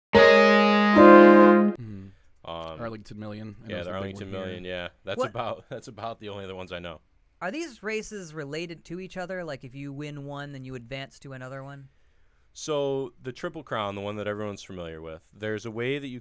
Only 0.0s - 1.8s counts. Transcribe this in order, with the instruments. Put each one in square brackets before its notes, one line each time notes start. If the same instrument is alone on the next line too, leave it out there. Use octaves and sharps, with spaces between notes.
[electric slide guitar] G#3 D#5 [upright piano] A#4 C#5
[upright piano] D#4 D5 [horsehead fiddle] F4 C5